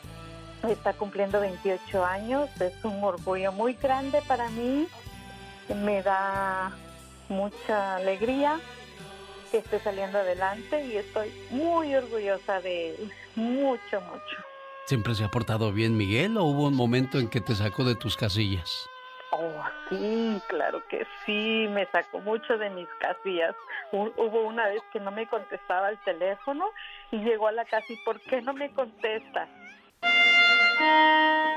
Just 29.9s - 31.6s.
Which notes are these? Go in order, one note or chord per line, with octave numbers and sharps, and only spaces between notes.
F5
D#4